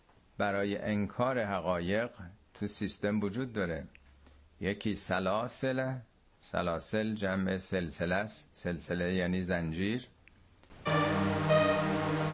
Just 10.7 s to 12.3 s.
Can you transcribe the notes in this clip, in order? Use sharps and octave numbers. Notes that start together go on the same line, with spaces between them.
G2 D#3 D5
D#5